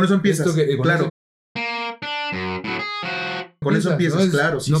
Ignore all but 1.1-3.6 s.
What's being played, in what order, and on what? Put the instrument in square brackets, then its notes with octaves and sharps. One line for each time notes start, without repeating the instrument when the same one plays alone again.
[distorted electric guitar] A#3
D4
F#2
A2 F#3
G#4
F3 F#4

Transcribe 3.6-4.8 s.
con eso empiezas, claro. no